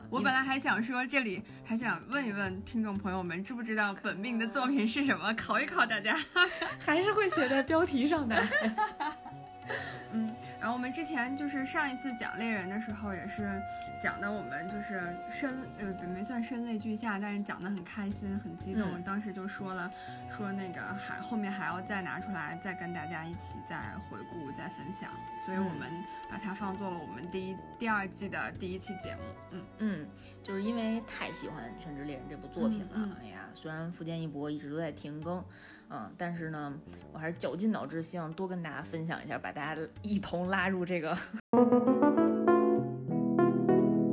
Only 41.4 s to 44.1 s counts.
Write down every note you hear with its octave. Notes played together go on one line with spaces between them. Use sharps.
A#3
A3 B3
B3
C4 C#4 F#4 B4
D4
A3 E4
C#4 F4 F#4 B4
C3
E3 G#3 B3 E4
C3 F4
E3 G#3 B3 E4 F#4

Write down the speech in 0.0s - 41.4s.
我本来还想说，这里还想问一问听众朋友们，知不知道本命的作品是什么？考一考大家，还是会写在标题上的。嗯，然后我们之前就是上一次讲猎人的时候，也是讲的我们就是声呃没算声泪俱下，但是讲的很开心很激动。当时就说了说那个还后面还要再拿出来再跟大家一起再回顾再分享，所以我们把它放做了我们第一第二季的第一期节目。嗯嗯，就是因为太喜欢《全职猎人》这部作品了。哎呀，虽然福建一博一直都在停更。嗯，但是呢，我还是绞尽脑汁，希望多跟大家分享一下，把大家一同拉入这个